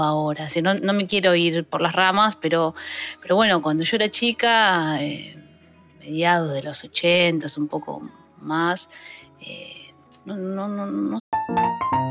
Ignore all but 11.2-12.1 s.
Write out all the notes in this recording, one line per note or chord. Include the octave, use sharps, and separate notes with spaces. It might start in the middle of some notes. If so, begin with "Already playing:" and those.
A5
F3 A#3
A5
A#5
C6
C3 A#5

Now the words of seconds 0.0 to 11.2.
ahora. O sea, no, no me quiero ir por las ramas, pero, pero bueno, cuando yo era chica, eh, mediados de los ochentas, un poco más, eh, no, no, no, no